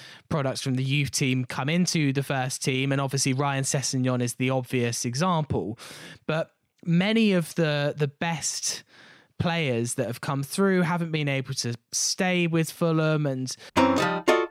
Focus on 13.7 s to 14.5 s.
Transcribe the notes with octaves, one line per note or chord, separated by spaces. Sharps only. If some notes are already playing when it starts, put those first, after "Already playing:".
F#2 E3 C4 C#4 A#5
F3 G3 D#4
F4 F#4 A4 D5 D#5